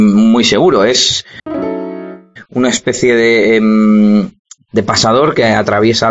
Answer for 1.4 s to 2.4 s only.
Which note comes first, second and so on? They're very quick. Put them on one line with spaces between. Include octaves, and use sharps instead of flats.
D#4 E4 C#4 F#3 A4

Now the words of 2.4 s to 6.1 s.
una especie de, em, de pasador que atraviesa